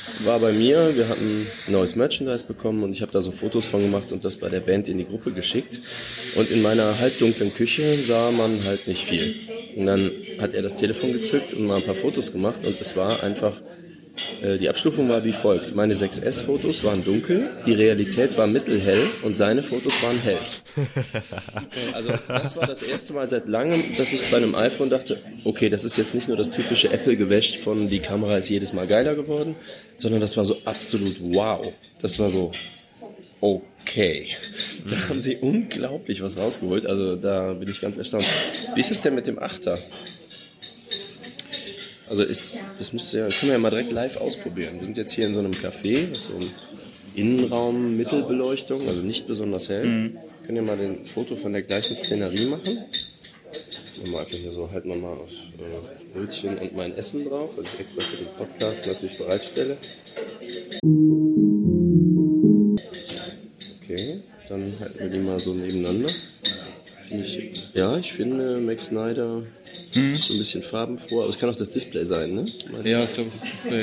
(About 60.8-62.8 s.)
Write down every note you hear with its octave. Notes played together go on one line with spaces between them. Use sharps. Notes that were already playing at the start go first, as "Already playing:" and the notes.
D#3
D#4
G#3
F2
D#3
D#4
G#3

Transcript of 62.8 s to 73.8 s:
Okay, dann halten wir die mal so nebeneinander. Ich, ja, ich finde Max Snyder so ein bisschen farbenfroh, aber es kann auch das Display sein, ne? Ja, ich glaube, das ist Display.